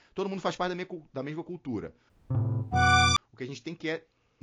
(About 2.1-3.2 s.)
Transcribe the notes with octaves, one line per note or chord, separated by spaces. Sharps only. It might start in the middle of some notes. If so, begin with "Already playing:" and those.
A2 C3
F2 B2 F#5 D6